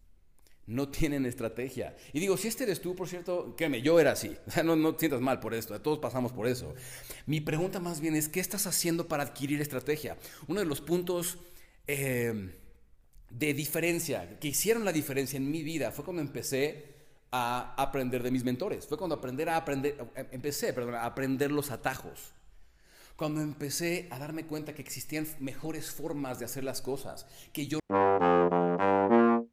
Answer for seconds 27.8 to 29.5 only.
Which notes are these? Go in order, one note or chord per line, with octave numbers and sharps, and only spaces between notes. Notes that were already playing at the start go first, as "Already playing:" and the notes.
G2
F2
F2
G2
A#2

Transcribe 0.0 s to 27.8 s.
no tienen estrategia. Y digo, si este eres tú, por cierto, créeme, yo era así. No, no sientas mal por esto, todos pasamos por eso. Mi pregunta más bien es, ¿qué estás haciendo para adquirir estrategia? Uno de los puntos eh, de diferencia, que hicieron la diferencia en mi vida, fue cuando empecé a aprender de mis mentores. Fue cuando aprender a aprender, empecé, perdón, a aprender los atajos. Cuando empecé a darme cuenta que existían mejores formas de hacer las cosas que yo